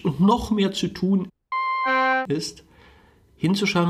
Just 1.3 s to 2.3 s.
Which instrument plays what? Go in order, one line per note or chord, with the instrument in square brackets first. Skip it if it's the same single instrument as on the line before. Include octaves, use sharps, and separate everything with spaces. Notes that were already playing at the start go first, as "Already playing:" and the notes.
[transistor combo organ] C6
[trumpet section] C4 G5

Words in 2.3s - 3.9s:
ist, hinzuschauen